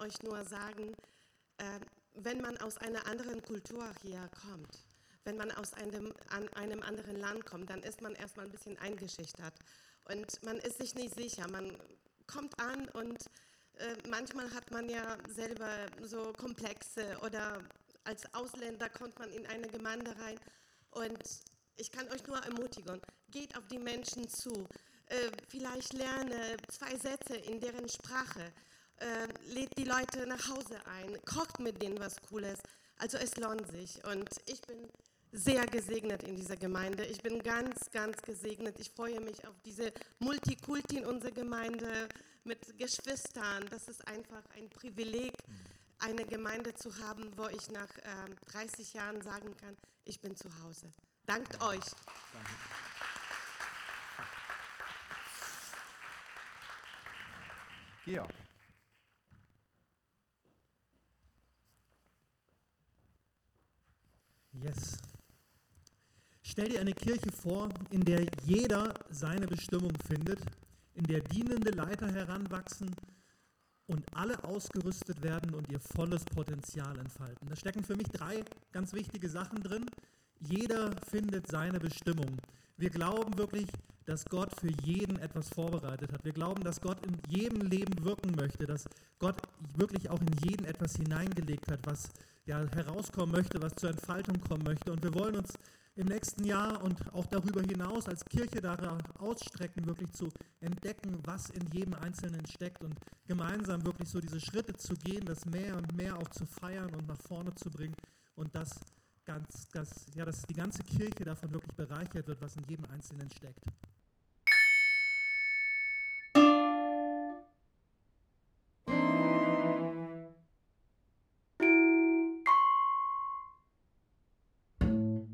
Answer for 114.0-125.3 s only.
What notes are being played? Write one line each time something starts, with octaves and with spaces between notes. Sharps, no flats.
A6 C#7
D4 F4 D5
E3 A#3 C4 D4 D#4 C6
E4 F#4 D7
C6 C#6 C7
A2